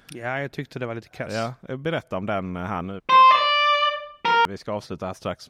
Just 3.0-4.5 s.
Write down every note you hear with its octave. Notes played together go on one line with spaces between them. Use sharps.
C5
D5
A#4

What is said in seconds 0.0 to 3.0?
Ja, jag tyckte det var lite kass. Ja, berätta om den här nu.